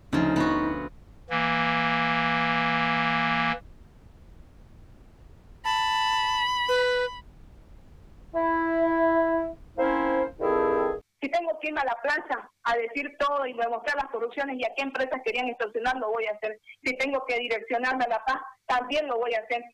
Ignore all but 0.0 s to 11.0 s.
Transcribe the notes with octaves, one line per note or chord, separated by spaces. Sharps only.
D2 C#3 F3 D#4
B3 F4 F#4
E3 A#3
A5 B5
B4
E4
A#3 C4 C#4 E4 C5
G2 D#3 C4 E4 G#4 A4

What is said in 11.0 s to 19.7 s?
Si tengo que irme a la plaza a decir todo y demostrar las corrupciones y a qué empresas querían extorsionar, lo voy a hacer. Si tengo que direccionarme a la paz, también lo voy a hacer.